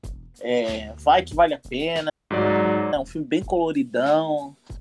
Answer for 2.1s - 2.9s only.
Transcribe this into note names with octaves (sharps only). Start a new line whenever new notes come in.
G#2 F#3 D5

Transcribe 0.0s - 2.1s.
é, vai que vale a pena.